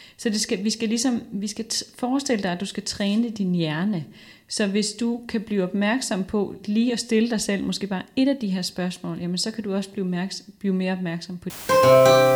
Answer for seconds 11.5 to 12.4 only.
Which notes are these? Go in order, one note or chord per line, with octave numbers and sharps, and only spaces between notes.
C5
C3
G4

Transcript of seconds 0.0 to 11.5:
Så det skal, vi skal ligesom, vi skal forestille dig, at du skal træne din hjerne. Så hvis du kan blive opmærksom på lige at stille dig selv måske bare et af de her spørgsmål, jamen så kan du også blive, opmærksom, blive mere opmærksom på